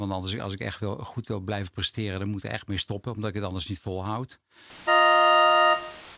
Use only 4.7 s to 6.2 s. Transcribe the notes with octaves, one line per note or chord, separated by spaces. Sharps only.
F4 D#5 A#5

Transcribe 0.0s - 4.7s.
Want anders als ik echt wil, goed wil blijven presteren, dan moet ik echt mee stoppen. Omdat ik het anders niet volhoud.